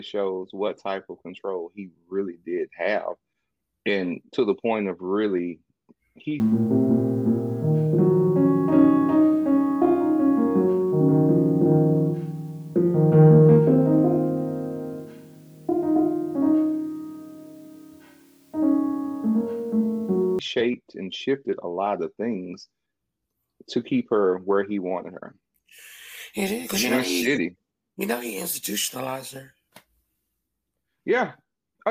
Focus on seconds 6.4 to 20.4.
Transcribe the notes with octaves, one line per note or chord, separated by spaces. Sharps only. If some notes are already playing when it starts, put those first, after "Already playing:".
Already playing: A2
A#2
C3
A#2
A#2
D#3
F3
F#3
C#4
D#4
C#4
D#4
C#4
F4
D#4
C#4
A#3
F#3
D#3
C#3
D#3
F3
F3
D#3
F3
D#3
D#3
A#3
A#3
C4
D#4
F4
F4
D#4
F4
C#4
D#4
D#4
C#4
A3
A#3
A3
F#3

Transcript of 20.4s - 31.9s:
shaped and shifted a lot of things to keep her where he wanted her. It is because you know he, shitty. You know he institutionalized her. Yeah. Oh